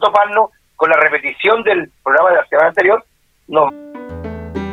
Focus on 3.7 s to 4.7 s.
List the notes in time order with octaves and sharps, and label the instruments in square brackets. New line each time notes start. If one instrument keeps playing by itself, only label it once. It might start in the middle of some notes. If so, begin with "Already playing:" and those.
Already playing: [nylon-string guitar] D4
[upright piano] B3
[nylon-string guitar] E2
[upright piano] A3
[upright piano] G3 [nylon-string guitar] G4